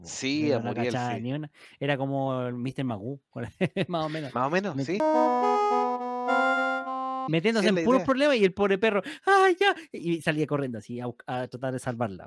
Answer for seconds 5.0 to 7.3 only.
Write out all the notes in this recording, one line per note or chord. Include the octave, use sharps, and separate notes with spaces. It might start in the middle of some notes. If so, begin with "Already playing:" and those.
Already playing: D#4
B3
G#4
B3
B3
C4 F5
C4
C4